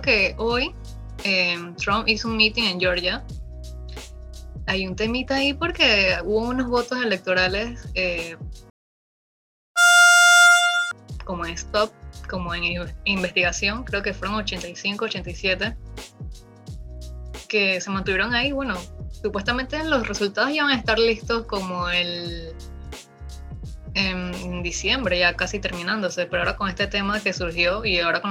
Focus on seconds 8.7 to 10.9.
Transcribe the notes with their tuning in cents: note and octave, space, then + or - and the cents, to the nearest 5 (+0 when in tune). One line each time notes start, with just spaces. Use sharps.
F5 +10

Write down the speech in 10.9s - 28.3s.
como en stop, como en investigación, creo que fueron 85, 87, que se mantuvieron ahí. Bueno, supuestamente los resultados iban a estar listos como el en diciembre, ya casi terminándose, pero ahora con este tema que surgió y ahora con